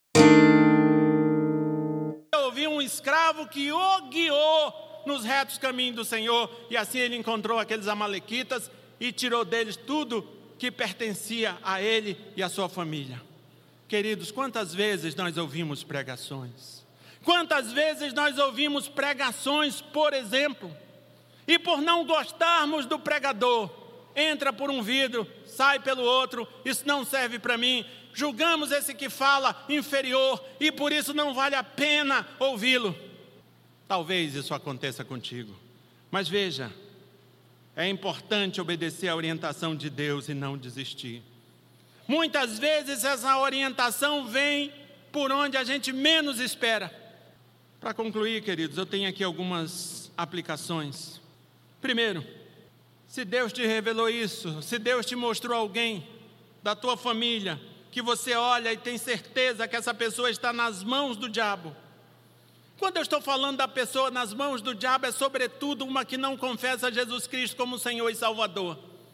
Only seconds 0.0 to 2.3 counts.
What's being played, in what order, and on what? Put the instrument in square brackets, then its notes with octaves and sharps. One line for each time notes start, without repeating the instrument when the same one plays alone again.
[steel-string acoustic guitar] D#3 A3 D4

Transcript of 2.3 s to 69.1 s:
ouvir um escravo que o guiou nos retos caminhos do Senhor, e assim ele encontrou aqueles amalequitas e tirou deles tudo que pertencia a ele e a sua família. Queridos, quantas vezes nós ouvimos pregações? Quantas vezes nós ouvimos pregações, por exemplo, e por não gostarmos do pregador, entra por um vidro, sai pelo outro, isso não serve para mim. Julgamos esse que fala inferior e por isso não vale a pena ouvi-lo. Talvez isso aconteça contigo, mas veja, é importante obedecer à orientação de Deus e não desistir. Muitas vezes essa orientação vem por onde a gente menos espera. Para concluir, queridos, eu tenho aqui algumas aplicações. Primeiro, se Deus te revelou isso, se Deus te mostrou alguém da tua família que você olha e tem certeza que essa pessoa está nas mãos do diabo, quando eu estou falando da pessoa nas mãos do diabo, é sobretudo uma que não confessa Jesus Cristo como Senhor e Salvador.